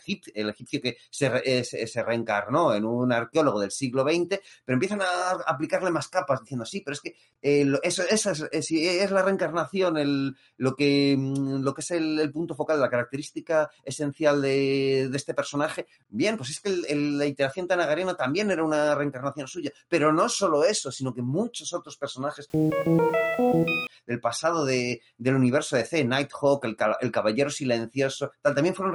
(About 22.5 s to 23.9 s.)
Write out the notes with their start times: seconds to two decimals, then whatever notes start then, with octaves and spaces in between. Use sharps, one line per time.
22.54 D#3
22.72 C#5
22.86 E3
22.99 A#4
23.14 E5
23.39 B3
23.53 E3
23.68 D#6